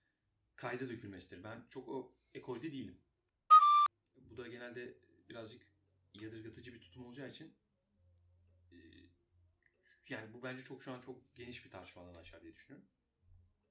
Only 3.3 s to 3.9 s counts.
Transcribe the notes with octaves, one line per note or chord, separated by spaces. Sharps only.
D#6
D6